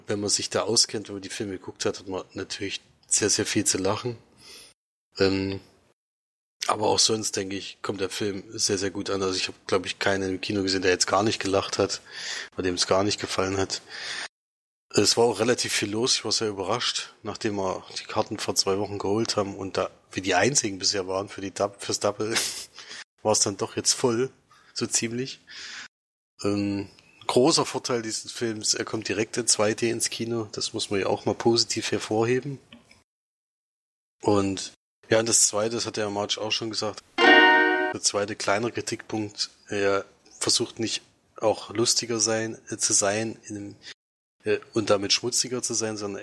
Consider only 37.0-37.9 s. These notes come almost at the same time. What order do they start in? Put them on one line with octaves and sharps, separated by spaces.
F4 A#4 F#4 D#4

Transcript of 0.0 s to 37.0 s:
wenn man sich da auskennt, wenn man die Filme geguckt hat, hat man natürlich sehr, sehr viel zu lachen. Ähm, aber auch sonst, denke ich, kommt der Film sehr, sehr gut an. Also ich habe, glaube ich, keinen im Kino gesehen, der jetzt gar nicht gelacht hat, bei dem es gar nicht gefallen hat. Es war auch relativ viel los, ich war sehr überrascht, nachdem wir die Karten vor zwei Wochen geholt haben und da wir die einzigen bisher waren für die Dub fürs Double, war es dann doch jetzt voll, so ziemlich. Ähm, großer Vorteil dieses Films, er kommt direkt in 2D ins Kino, das muss man ja auch mal positiv hervorheben. Und ja, und das zweite, das hat der March auch schon gesagt,